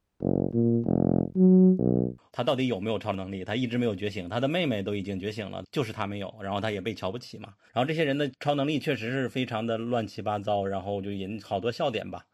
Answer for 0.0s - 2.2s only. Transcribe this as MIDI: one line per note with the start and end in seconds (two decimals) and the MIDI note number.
0.21 0.45 30
0.53 0.79 46
0.85 1.21 29
1.37 1.71 54
1.78 2.06 35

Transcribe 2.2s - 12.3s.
她到底有没有超能力？他一直没有觉醒，他的妹妹都已经觉醒了，就是他没有，然后他也被瞧不起嘛。然后这些人的超能力确实是非常的乱七八糟，然后就引好多笑点吧。